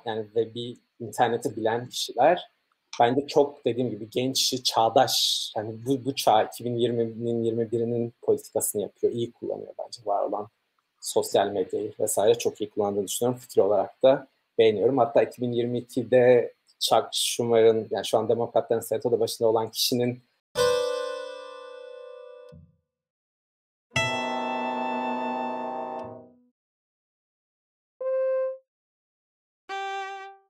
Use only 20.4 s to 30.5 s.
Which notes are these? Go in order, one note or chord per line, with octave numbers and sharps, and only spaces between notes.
D4 B4 C5
F#2 C3 D#3 B3 E5 A5
C5
G4